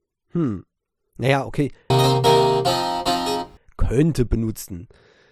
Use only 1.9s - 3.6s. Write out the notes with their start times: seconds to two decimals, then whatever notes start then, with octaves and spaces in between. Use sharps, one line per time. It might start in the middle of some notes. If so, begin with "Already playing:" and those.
Already playing: C3 D#3 A#3 D#4
1.99 D#5
2.04 C4 C5
2.24 C3 D#3 A#3 D#4 A#4
2.65 F3 C4 D#4 F4
3.06 F3 C4 D#4 F4
3.26 G#4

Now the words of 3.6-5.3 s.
könnte benutzen.